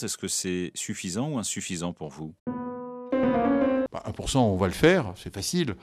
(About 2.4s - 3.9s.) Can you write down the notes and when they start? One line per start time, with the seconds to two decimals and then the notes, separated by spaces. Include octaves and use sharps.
2.47 B3
3.12 C4
3.23 B3
3.34 A#3
3.45 C#4
3.61 C4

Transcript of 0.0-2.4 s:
Est-ce que c'est suffisant ou insuffisant pour vous?